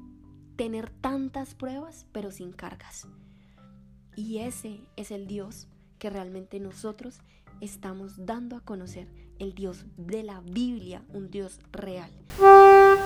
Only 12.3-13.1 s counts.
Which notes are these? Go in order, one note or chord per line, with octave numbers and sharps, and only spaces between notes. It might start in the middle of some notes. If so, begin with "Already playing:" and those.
G4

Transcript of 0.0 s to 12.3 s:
tener tantas pruebas pero sin cargas. Y ese es el Dios que realmente nosotros estamos dando a conocer, el Dios de la Biblia, un Dios real,